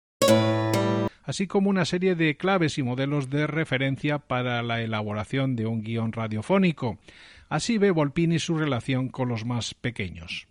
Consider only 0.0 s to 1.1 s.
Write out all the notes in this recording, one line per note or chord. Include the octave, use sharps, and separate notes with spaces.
C#5
A2 B4
G3